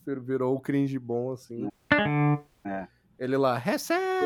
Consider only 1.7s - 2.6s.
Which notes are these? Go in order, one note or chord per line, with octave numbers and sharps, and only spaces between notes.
D4
G#3
D3